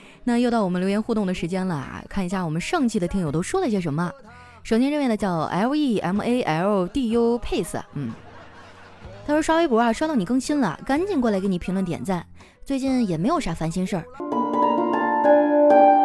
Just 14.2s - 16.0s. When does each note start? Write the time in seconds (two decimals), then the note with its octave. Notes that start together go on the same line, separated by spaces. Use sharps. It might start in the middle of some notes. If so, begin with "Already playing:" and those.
Already playing: D4 F4
14.32 A#3 B5
14.53 B5
14.62 A#5
14.78 F4
14.93 A5
15.24 D4 G#5
15.70 D4 G5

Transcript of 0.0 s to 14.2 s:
那又到我们留言互动的时间了啊！看一下我们上期的听友都说了些什么。首先这位呢叫 L E M A L D U Pace，嗯，他说刷微博啊刷到你更新了，赶紧过来给你评论点赞。最近也没有啥烦心事儿，